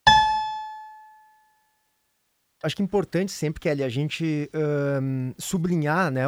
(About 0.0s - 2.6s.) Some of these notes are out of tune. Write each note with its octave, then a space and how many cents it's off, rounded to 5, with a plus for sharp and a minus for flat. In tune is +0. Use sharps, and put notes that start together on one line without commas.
A5 -35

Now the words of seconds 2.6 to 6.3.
Acho que é importante sempre, Kelly, a gente sublinhar, né?